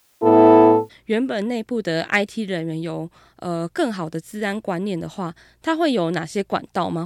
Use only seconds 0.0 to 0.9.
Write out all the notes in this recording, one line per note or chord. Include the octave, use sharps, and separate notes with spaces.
A2 B3 E4 A4